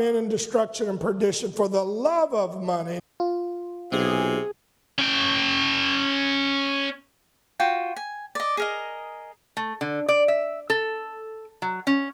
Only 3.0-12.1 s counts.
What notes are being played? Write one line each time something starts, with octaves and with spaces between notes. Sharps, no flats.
F4
B1 C3 G#4
C#4 G5
F4 F#4 G5
G#5
D5 D#5
G#4 A#4 D#5
A3
D3
D5
E5
A4
F#3
C#4